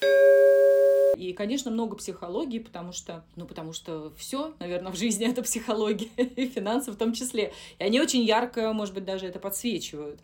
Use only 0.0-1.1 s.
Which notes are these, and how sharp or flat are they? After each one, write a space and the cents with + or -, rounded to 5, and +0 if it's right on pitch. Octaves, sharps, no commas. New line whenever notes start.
G4 +45 C#5 +0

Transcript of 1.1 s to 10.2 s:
И, конечно, много психологии, потому что, ну, потому что все, наверное, в жизни это психология, и финансы в том числе. И они очень ярко, может быть, даже это подсвечивают.